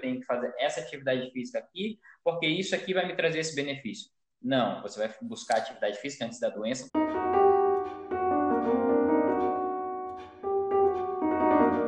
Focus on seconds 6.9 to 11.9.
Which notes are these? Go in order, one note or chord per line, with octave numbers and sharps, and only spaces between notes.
D#4
F#4
G4
F#4
D4
A#3
A#3
C4
D4
D#4
F#4
G4
G4
F#4
D#4
F#4
D#4
D4
A#3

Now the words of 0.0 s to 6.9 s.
tenho que fazer essa atividade física aqui, porque isso aqui vai me trazer esse benefício. Não, você vai buscar atividade física antes da doença